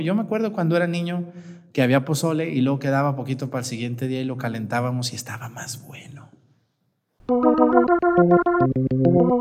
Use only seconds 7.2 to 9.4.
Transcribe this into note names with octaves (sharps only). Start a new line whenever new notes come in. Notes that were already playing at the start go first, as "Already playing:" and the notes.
B3
D#4
B3
F4
F4
F4
F3
F4
F4
C3
C3
C3
F3
B3